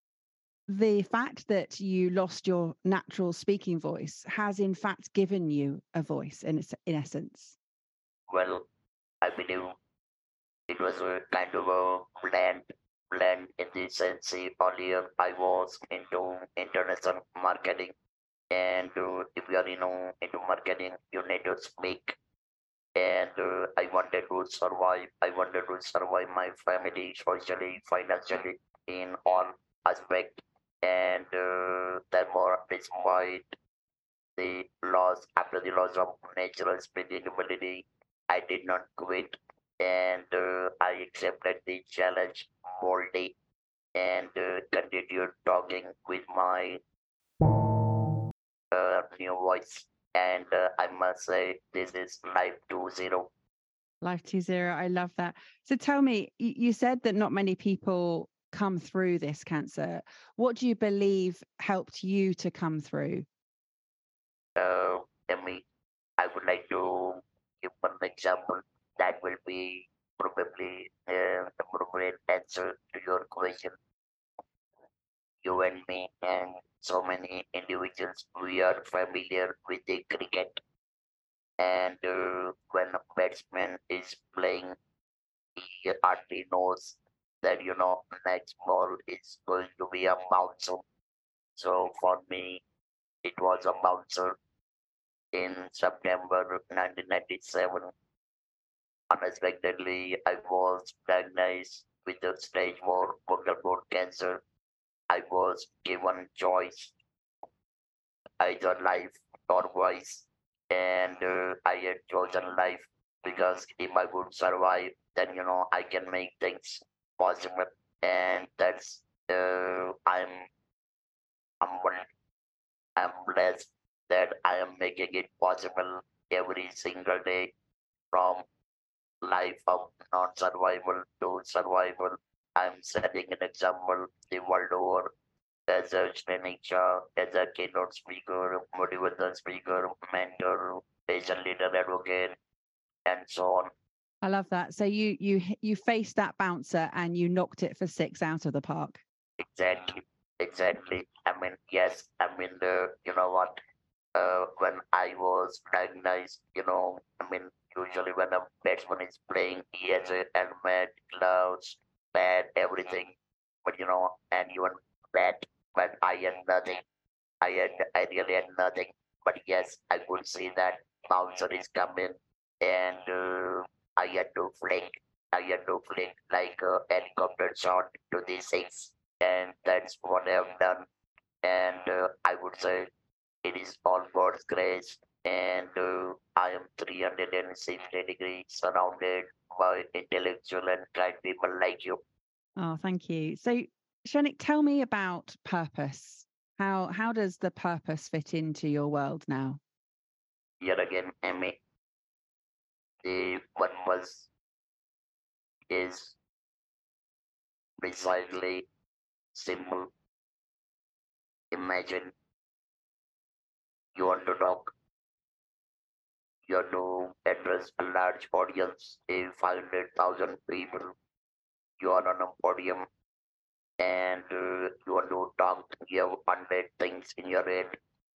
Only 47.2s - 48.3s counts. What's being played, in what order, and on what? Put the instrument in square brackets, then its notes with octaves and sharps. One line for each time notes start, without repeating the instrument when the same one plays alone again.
[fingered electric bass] A2 D#3